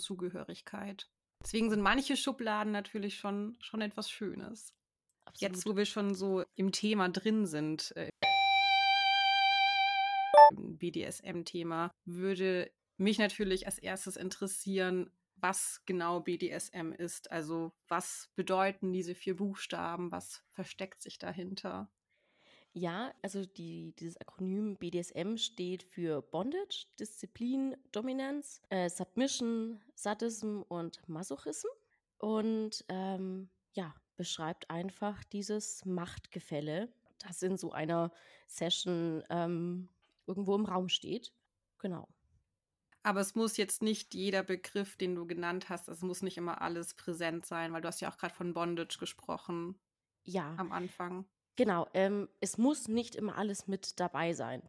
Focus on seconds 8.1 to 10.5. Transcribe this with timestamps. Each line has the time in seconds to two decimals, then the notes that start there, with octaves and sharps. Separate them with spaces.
8.24 G5
10.34 D5 A5